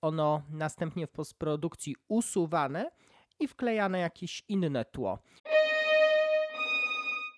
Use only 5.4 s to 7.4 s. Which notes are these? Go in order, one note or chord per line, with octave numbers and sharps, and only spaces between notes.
D#5
D#6